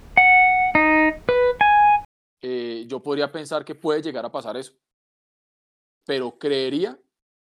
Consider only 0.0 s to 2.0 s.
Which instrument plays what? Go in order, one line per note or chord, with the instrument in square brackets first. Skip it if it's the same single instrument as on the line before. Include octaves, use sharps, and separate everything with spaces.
[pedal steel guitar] F#5
D#4
B4
G#5